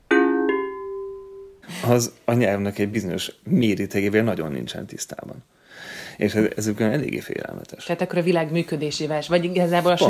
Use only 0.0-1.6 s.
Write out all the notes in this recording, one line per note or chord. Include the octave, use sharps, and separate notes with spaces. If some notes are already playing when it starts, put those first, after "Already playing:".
C#4 E4 F4 G#4 G6
G4